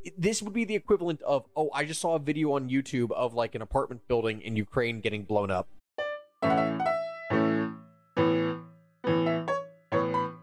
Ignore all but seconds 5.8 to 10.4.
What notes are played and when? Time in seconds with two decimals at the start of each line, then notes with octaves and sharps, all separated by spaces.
5.98 D5
6.42 A2 E3 A3 C#4 E5
6.50 F#5
6.57 E5
6.80 F#5
6.86 E5
7.30 A2 E3 A3 C#4
8.17 A2 E3 B3
9.04 A2 E3 B3
9.26 E5
9.48 C#5
9.92 A2 E3 B3 C#5
10.14 B5